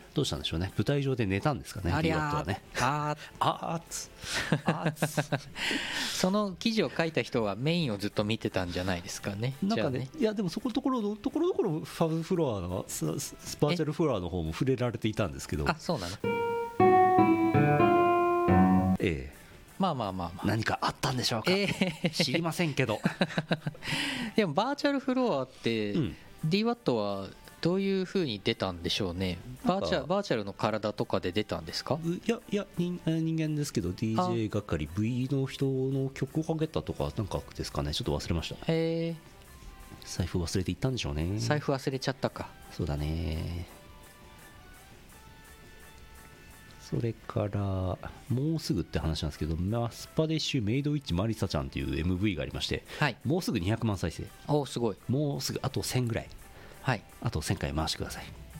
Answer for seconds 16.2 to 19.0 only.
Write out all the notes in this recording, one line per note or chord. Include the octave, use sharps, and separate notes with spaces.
A#4
F#4
E4
D3
F4
F#2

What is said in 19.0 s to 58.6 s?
えまあまあまあまえあ。何かあったんでしょうか、えー。知りませんけど。でもバーチャルフロアって、うん。DWAT は どういう風に出たんでしょうね。バーチャバーチャルの体とかで出たんですか？ういやいや人人間ですけど DJ 係 V の人の曲をかけたとかなんかですかね。ちょっと忘れました。へえ財布忘れていったんでしょうね。財布忘れちゃったか。そうだね。それから もうすぐって話なんですけどマスパデッシュメイドウィッチマリサちゃんっていう MV がありましてはい。もうすぐ200万再生。おおすごい。もうすぐあと1000ぐらい はい。あと1000回回してください。